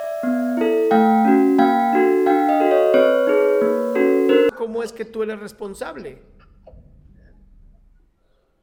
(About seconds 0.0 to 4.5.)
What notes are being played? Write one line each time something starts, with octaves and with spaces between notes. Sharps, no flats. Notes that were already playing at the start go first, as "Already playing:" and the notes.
Already playing: D5 E5
B3
E4 A4
A3 F5 G5
C#4 F#4
A#3 F5 G5
D4 F#4 A4
D4 F5 G5
D#5 F5
F#4 A4
C#5 D#5
C4 B4 C#5
D#4 G#4
A#3
C#4 F#4 A4
D4 A#4 C5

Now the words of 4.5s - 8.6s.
¿cómo es que tú eres responsable?